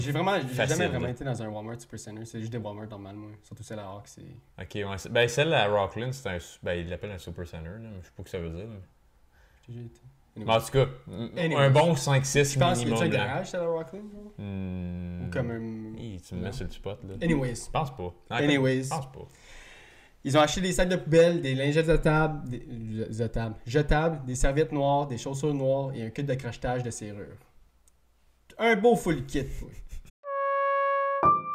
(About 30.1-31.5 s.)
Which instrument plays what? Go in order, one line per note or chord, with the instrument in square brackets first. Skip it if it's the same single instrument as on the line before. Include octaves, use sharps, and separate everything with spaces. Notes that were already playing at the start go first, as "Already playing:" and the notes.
[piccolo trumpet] C#5
[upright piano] D6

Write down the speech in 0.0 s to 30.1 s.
J'ai vraiment, j'ai jamais vraiment été dans un Walmart Supercenter. C'est juste des Walmart normales, moi. Surtout celle à Hawk, c'est. Ok, ouais. Ben, celle à Rockland, c'est un. Ben, ils l'appellent un Super Center, là. Je sais pas ce que ça veut dire. mais- J'ai déjà été. Mais en tout cas, un bon 5-6 Je pense qu'il y a minimum. un là. garage, à Rockland, genre? Hmm. Ou comme un. Tu me mets sur le spot, là. Anyways. Je pense pas. Non, Anyways. Je pense pas. Ils ont acheté des sacs de poubelle, des lingettes jetables, des, jetables, jetables, des serviettes noires, des chaussures noires et un kit de crochetage de serrure. Un beau full kit, oui.